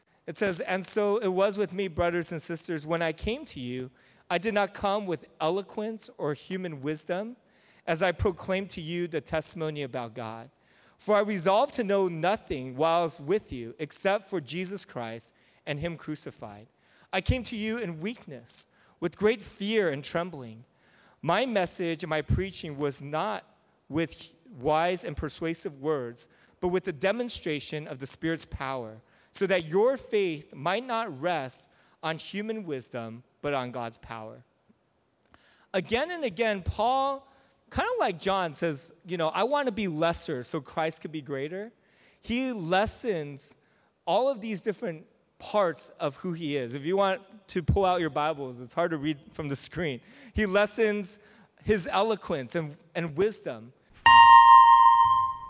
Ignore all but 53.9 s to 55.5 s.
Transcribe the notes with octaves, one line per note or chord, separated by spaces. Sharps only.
A#5 C6